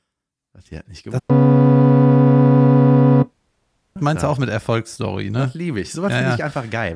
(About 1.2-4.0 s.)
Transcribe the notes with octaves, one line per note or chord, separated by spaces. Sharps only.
C#3 B3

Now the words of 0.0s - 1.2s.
Was die hat nicht gemacht.